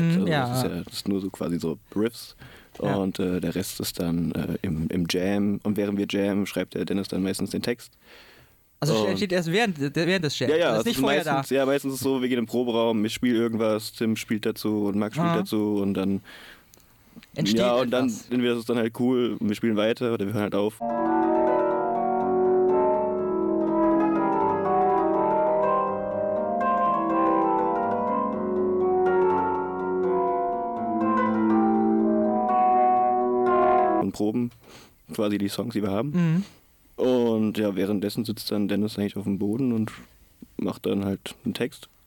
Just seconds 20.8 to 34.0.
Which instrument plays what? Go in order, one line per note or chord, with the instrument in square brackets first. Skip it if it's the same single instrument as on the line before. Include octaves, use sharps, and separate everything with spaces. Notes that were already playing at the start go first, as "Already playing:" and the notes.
Already playing: [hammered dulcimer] D3 A#3
E4
F#3
D4
D3 D#4
A4
D3 B4
A#4
A#3
F#3
F#2
C#3
G#3 A4
F#2
E3
G#3
D#4
E3 E4
G#4
C#3
G#4
G3 A#4
A4
G2
G#4
G3 F#4
E4
G3
D#4
D#3 A4
A#4
G3
B4
G3 C5
G2
G#2
A#3
A#3 C5
C5
E3
C#5
G3 C5
B4
G3
A4
A#3 B4
A#4
G#2
B4
C#3 C5
F#2
F#2
F#3
F#3 A#4
A4
F#2
A#4
F#2
F#2
F3 B4
F3
A#3
A2
A2 C5
B4
A2
A#4
A2 G4
A2
G#3
B3
B3 F#4
B2
B2
B3
G#3 F4
F#4
B3
E4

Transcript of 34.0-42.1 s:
und proben quasi die Songs, die wir haben. Mhm. Und ja, währenddessen sitzt dann Dennis eigentlich auf dem Boden und macht dann halt einen Text.